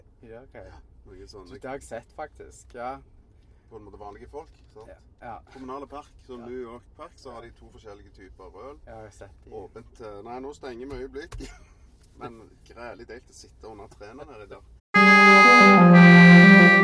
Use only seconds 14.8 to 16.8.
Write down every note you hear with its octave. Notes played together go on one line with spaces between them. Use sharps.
G3 G#4
B3
G3
F3
G4
G3
F3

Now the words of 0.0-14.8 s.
Ja, ok. Noen sånne Det har jeg sett, faktisk. Ja. på en måte vanlige folk. sant? Ja, ja. Kommunale park, som Ja. New York Park, så har de to forskjellige typer øl. jeg har sett de. Åpent til Nei, nå stenger vi øyeblikk. Men grælig deilig å sitte under trærne nedi der